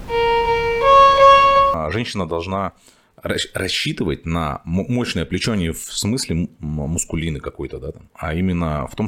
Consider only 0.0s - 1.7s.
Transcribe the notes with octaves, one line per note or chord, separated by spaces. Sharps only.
A#4
A#4
C#5
C#5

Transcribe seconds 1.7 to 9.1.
женщина должна рассчитывать на мощное плечо не в смысле мускулины какой-то, да, там, а именно в том,